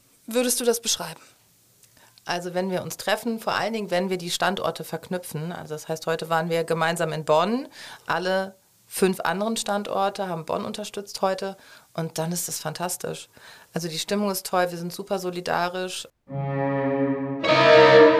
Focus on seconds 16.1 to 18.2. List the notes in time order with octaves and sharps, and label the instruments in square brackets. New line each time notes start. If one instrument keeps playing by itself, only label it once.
[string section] C#3
[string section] D#4 E4 A#4 [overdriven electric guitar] C#5 D#5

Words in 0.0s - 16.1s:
würdest du das beschreiben? Also wenn wir uns treffen, vor allen Dingen, wenn wir die Standorte verknüpfen. Also das heißt, heute waren wir gemeinsam in Bonn. Alle fünf anderen Standorte haben Bonn unterstützt heute. Und dann ist das fantastisch. Also die Stimmung ist toll, wir sind super solidarisch.